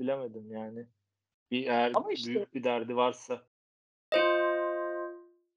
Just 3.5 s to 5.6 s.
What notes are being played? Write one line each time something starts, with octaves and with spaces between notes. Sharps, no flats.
F4 C5 D#5